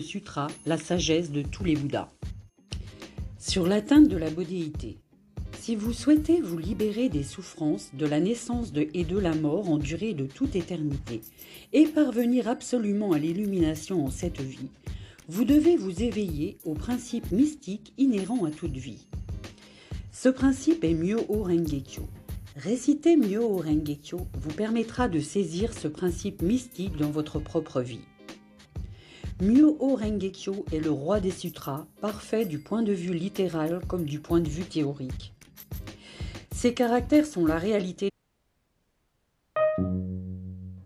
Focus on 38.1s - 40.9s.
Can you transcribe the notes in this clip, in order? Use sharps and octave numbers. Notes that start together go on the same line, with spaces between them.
D#5
F#2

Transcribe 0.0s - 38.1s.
sutra la sagesse de tous les Bouddhas. Sur l'atteinte de la bodhéité. Si vous souhaitez vous libérer des souffrances de la naissance et de la mort en durée de toute éternité et parvenir absolument à l'illumination en cette vie, vous devez vous éveiller au principe mystique inhérent à toute vie. Ce principe est Myo Rengekyo. Réciter Myo Rengekyo vous permettra de saisir ce principe mystique dans votre propre vie. Myo Rengekyo est le roi des sutras, parfait du point de vue littéral comme du point de vue théorique. Ses caractères sont la réalité